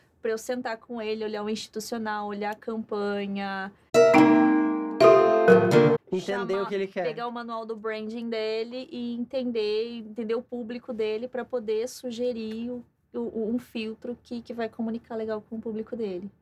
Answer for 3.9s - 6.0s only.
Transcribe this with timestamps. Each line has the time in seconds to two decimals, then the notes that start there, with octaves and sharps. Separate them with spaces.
3.94 A#4 E5
4.14 G#3 A#3 C4 D#4 G5
5.01 A3 C4 F4 G4 A4 E5 D#6
5.48 A2 D#3 F3 F#3 A#4
5.71 D3 D#3 A#3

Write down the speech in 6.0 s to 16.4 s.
Entender chamar- o que ele quer. pegar o manual do branding dele e entender, entender o público dele para poder sugerir o- o- um filtro que, que vai comunicar legal com o público dele.